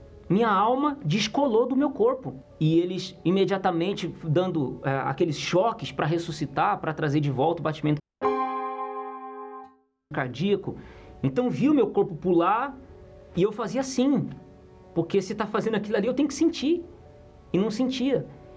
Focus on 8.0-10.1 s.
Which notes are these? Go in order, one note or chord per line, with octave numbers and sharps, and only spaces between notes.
C4 G#4 G5 C6